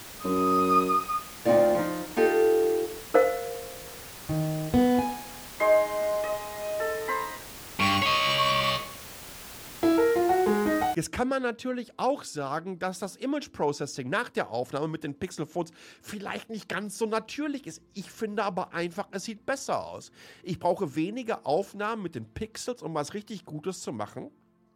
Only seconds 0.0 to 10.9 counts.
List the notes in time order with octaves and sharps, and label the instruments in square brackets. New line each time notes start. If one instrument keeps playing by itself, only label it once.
[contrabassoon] F#2 [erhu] D#6
[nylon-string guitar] D2 C4 D#4 F4 D5
F3 D#4
D#4 F4 G4 A4
[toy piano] A#4 C5 D#5 F5
[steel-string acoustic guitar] D#3
B3
G#5
[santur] G#3 D#4 C6
D#5
A4
C5 A#5 B5
[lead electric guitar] G2 [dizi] C#6
[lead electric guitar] C#5 D#5
[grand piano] E4
A#4
F4
F#4
G#3
D#4
F#5